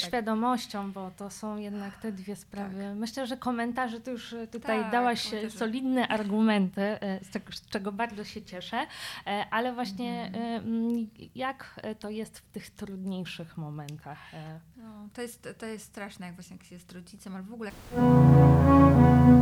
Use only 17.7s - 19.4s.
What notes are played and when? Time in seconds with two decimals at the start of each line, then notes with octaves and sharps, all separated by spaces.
17.94 E2 C#3 B3
18.29 B3
18.63 C#4
18.97 B3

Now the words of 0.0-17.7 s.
świadomością, bo to są jednak te dwie sprawy. Tak. Myślę, że komentarze, to już tutaj tak, dałaś komentarze. solidne argumenty, e, z, tego, z, czego bardzo się cieszę, e, ale właśnie mhm. jak to jest w tych trudniejszych momentach? No, to, jest, to jest straszne, jak właśnie jak się jest rodzicem, ale w ogóle